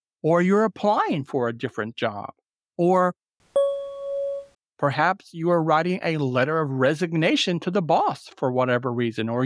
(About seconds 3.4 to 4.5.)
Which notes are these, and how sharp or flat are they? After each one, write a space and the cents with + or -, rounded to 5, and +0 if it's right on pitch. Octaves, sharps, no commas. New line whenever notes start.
C#5 +10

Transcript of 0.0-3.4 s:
or you're applying for a different job or